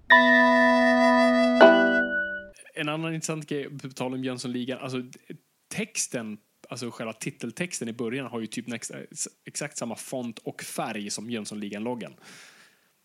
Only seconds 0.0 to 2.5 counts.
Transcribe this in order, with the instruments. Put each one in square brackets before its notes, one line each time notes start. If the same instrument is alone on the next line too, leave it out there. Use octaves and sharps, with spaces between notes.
[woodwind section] B3 [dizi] E5 [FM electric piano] B5 A6 A#6
[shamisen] G3 E4 [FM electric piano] F#6